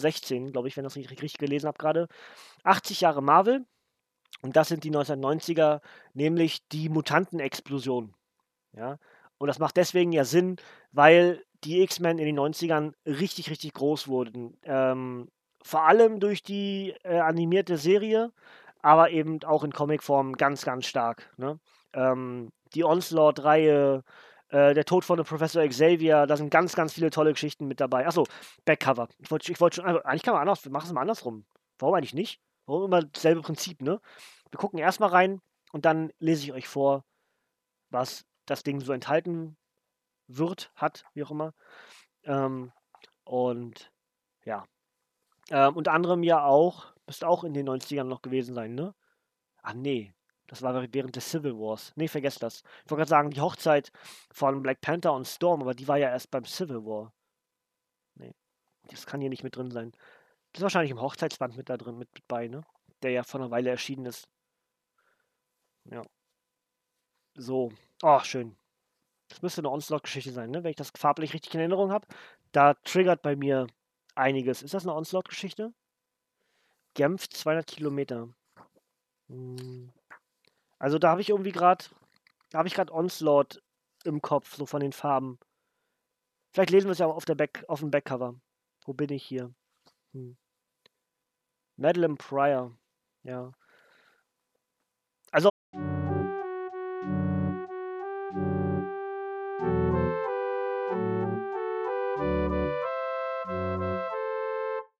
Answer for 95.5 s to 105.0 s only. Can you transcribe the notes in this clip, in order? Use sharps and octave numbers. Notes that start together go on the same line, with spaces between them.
F#2 D3 F#3 F#4
G4
F#4
F#4
F#2 D3 F#3
F#4
G4
F#2 D3 F#3 G4
E2 B2 F#3 F#4 A4
A4 C5
G4 B4
A2 F#3 F#4 A4
G4
F#4 A4
G4 B4
D2 D3 F#3 B4 D5
B4 D5
C5 E5
F#2 F#3 C5 E5
C5 E5
A4 C5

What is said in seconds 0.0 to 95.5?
16, glaube ich, wenn ich das richtig, richtig gelesen habe gerade. 80 Jahre Marvel. Und das sind die 1990er, nämlich die Mutantenexplosion. Ja? Und das macht deswegen ja Sinn, weil die X-Men in den 90ern richtig, richtig groß wurden. Ähm, vor allem durch die äh, animierte Serie, aber eben auch in Comicform ganz, ganz stark. Ne? Ähm, die Onslaught-Reihe, äh, der Tod von Professor Xavier, da sind ganz, ganz viele tolle Geschichten mit dabei. Achso, Backcover. Ich wollte ich wollt schon, also eigentlich kann man anders, wir machen es mal andersrum. Warum eigentlich nicht? Warum immer dasselbe Prinzip, ne? Wir gucken erstmal rein und dann lese ich euch vor, was das Ding so enthalten wird, hat, wie auch immer. Ähm, und ja. Ähm, unter anderem ja auch, müsste auch in den 90ern noch gewesen sein, ne? Ah, nee. Das war während des Civil Wars. Nee, vergesst das. Ich wollte gerade sagen, die Hochzeit von Black Panther und Storm, aber die war ja erst beim Civil War. Nee, das kann hier nicht mit drin sein. Das ist wahrscheinlich im Hochzeitsband mit da drin, mit, mit bei, ne? Der ja vor einer Weile erschienen ist. Ja. So. Oh, schön. Das müsste eine Onslaught-Geschichte sein, ne? Wenn ich das farblich richtig in Erinnerung habe. Da triggert bei mir einiges. Ist das eine Onslaught-Geschichte? Genf 200 Kilometer. Hm. Also da habe ich irgendwie gerade, da habe ich gerade Onslaught im Kopf, so von den Farben. Vielleicht lesen wir es ja auch auf, der Back, auf dem Backcover. Wo bin ich hier? Hm. Madeline Pryor. Ja. Also